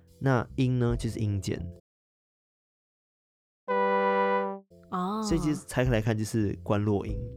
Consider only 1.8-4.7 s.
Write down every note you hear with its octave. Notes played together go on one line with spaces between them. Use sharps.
G3 B4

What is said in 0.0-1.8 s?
那阴呢，就是阴间。